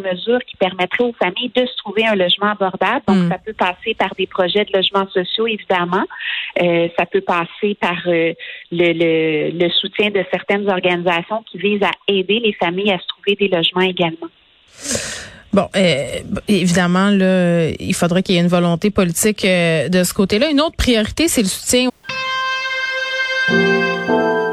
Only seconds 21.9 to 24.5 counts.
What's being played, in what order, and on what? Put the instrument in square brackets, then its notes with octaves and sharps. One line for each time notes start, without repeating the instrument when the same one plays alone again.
[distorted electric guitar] C5 [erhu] G6
[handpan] F3 A#3 G4
B3 E4 A4